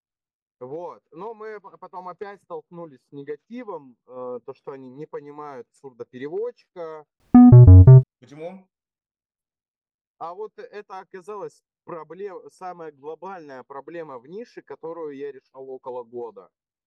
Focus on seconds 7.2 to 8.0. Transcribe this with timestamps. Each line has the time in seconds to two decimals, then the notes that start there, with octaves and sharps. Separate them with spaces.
7.34 B3
7.52 B2
7.67 F#2
7.87 C3